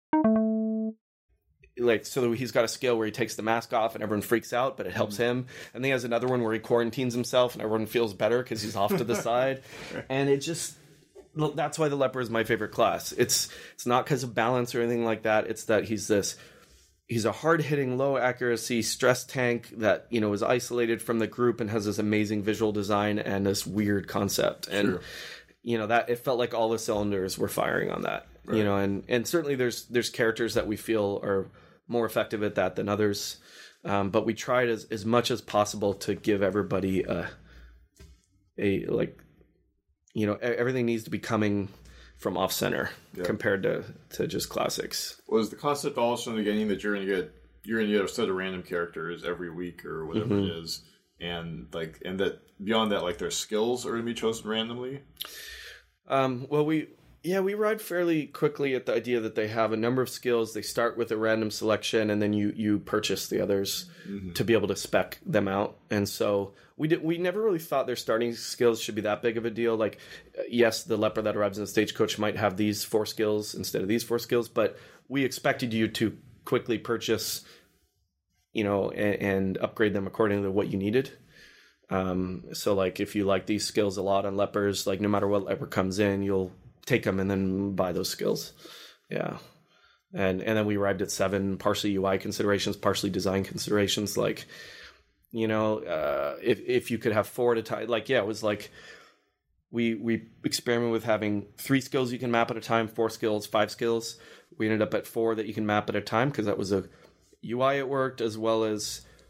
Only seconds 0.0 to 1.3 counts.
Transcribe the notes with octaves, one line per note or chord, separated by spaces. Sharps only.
D#4
A3
A3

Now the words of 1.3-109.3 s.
like so he's got a skill where he takes the mask off and everyone freaks out but it helps mm-hmm. him. And then he has another one where he quarantines himself and everyone feels better because he's off to the side. And it just that's why the leper is my favorite class. It's it's not because of balance or anything like that. It's that he's this he's a hard-hitting low accuracy stress tank that you know is isolated from the group and has this amazing visual design and this weird concept. And Sure. you know that it felt like all the cylinders were firing on that you know and and certainly there's there's characters that we feel are more effective at that than others um, but we tried as, as much as possible to give everybody a a like you know everything needs to be coming from off center compared to to just classics Was the concept also in the beginning that you're going to get you're going to get a set of random characters every week or whatever Mm-hmm. it is, and like and that beyond that, like their skills are going to be chosen randomly. Um, well, we yeah we ride fairly quickly at the idea that they have a number of skills. They start with a random selection, and then you you purchase the others to be able to spec them out. And so we did. We never really thought their starting skills should be that big of a deal. Like, uh, yes, the leper that arrives in the stagecoach might have these four skills instead of these four skills, but we expected you to quickly purchase, you know, and, and upgrade them according to what you needed. Um, so like if you like these skills a lot on lepers, like no matter what leper comes in, you'll take them and then buy those skills. Yeah. And and then we arrived at seven, partially UI considerations, partially design considerations. Like, you know, uh, if if you could have four at a time, like yeah, it was like we we experimented with having three skills you can map at a time, four skills, five skills. We ended up at four that you can map at a time because that was a UI it worked as well as